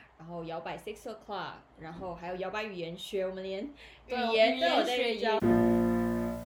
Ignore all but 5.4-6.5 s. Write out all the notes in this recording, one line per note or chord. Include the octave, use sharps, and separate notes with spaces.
A#1 F3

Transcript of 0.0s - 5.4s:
然后摇摆 six O'clock，然后还有摇摆语言学，我们连 语言都有在教。